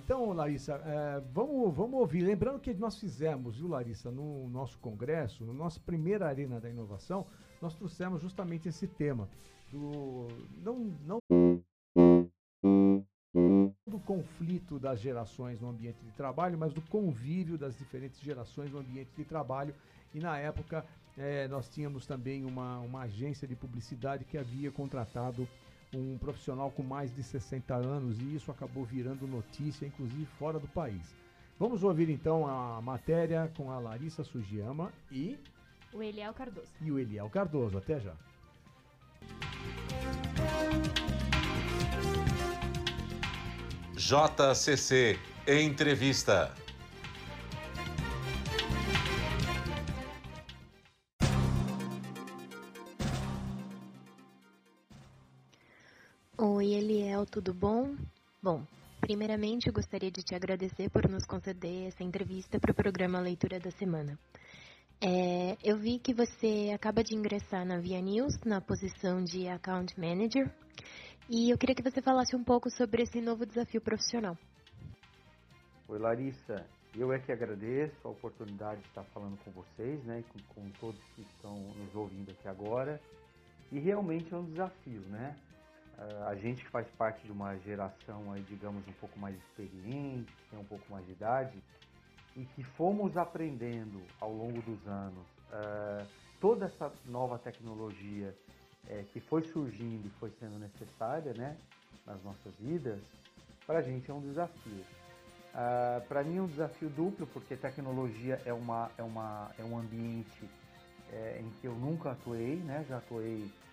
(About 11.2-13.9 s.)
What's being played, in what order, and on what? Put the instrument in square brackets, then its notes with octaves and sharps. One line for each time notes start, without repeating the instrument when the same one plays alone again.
[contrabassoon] F2
F2
G2
F2
G2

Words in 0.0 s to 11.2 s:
então, Larissa, é, vamos, vamos ouvir. Lembrando que nós fizemos, viu, Larissa, no nosso congresso, na nossa primeira Arena da Inovação, nós trouxemos justamente esse tema. Do, não, não